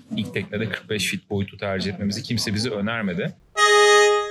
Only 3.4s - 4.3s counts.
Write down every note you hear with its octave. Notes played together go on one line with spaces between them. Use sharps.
G#4 D#5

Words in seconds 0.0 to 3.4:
İlk teknede 45 feet boyutu tercih tercih etmemizi kimse bize önermedi.